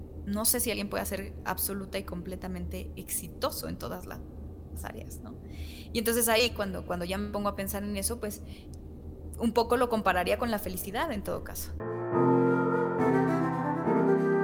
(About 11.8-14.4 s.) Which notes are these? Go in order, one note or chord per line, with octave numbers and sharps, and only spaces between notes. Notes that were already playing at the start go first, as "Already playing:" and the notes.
Already playing: A#1 A#2 A3
A4
F1 F2 C3 F3 A#4
E2 C3 E3 A4
G4
E4
C4
C4
D4
E4
F2 E3 G3 A#3 A4
A#4
G4
G4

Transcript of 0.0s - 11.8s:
no sé si alguien puede ser absoluta y completamente exitoso en todas las áreas, ¿no? Y entonces ahí, cuando, cuando ya me pongo a pensar en eso, pues un poco lo compararía con la felicidad en todo caso.